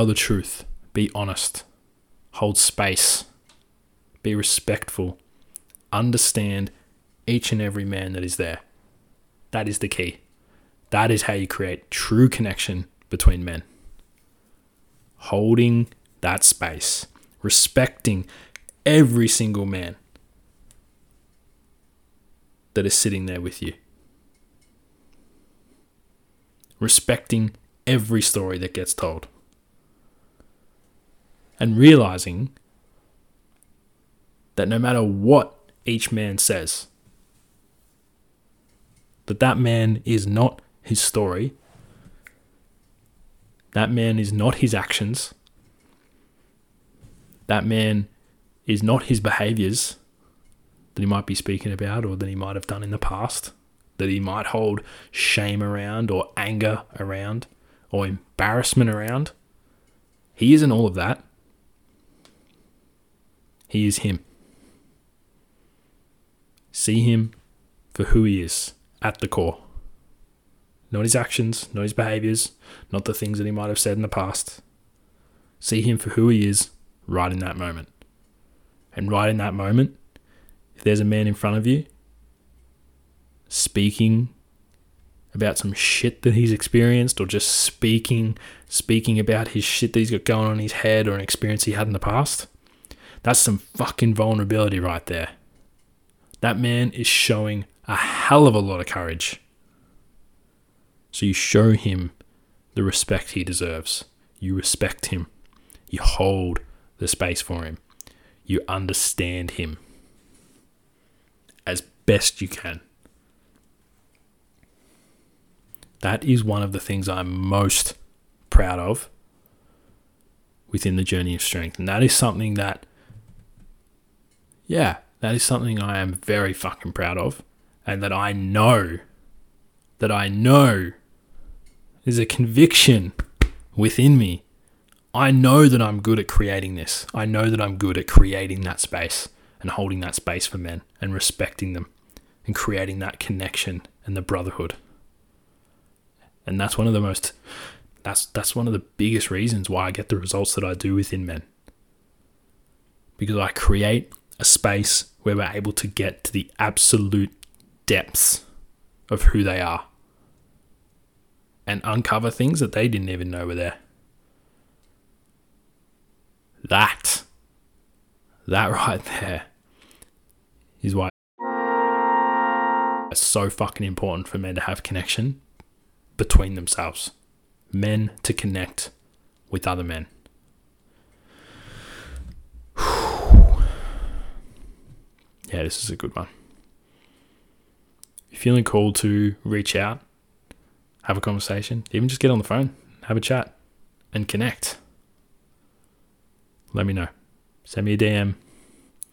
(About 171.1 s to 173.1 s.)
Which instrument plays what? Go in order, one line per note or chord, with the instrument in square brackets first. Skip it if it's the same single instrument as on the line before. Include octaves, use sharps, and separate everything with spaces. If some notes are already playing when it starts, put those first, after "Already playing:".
[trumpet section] A3 A#3 C4 F4 A#4 A#5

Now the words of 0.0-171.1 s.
the truth. Be honest. Hold space. Be respectful. Understand each and every man that is there. That is the key. That is how you create true connection between men. Holding that space, respecting every single man that is sitting there with you, respecting every story that gets told, and realizing that no matter what each man says, that that man is not his story, that man is not his actions, that man is not his behaviors that he might be speaking about or that he might have done in the past, that he might hold shame around or anger around or embarrassment around. He isn't all of that. He is him. See him for who he is at the core. Not his actions, not his behaviors, not the things that he might have said in the past. See him for who he is right in that moment. And right in that moment, if there's a man in front of you speaking about some shit that he's experienced or just speaking speaking about his shit that he's got going on in his head or an experience he had in the past, that's some fucking vulnerability right there. That man is showing a hell of a lot of courage. So you show him the respect he deserves. You respect him. You hold the space for him. You understand him as best you can. That is one of the things I'm most proud of within the journey of strength. And that is something that, yeah, that is something I am very fucking proud of. And that I know, that I know is a conviction within me I know that I'm good at creating this. I know that I'm good at creating that space and holding that space for men and respecting them and creating that connection and the brotherhood. And that's one of the most that's that's one of the biggest reasons why I get the results that I do within men. Because I create a space where we're able to get to the absolute depths of who they are and uncover things that they didn't even know were there. That, that right there, is why